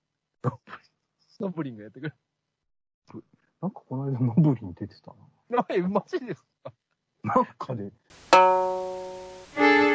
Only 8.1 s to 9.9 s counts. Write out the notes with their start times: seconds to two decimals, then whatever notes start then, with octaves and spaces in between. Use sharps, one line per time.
8.33 F#3
9.56 D4 G#4 A4